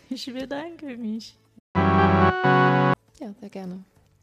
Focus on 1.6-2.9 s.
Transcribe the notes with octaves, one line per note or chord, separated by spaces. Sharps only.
F#2 E3 G3 C#4 B4
G4
F#4
C#3 F#3 B3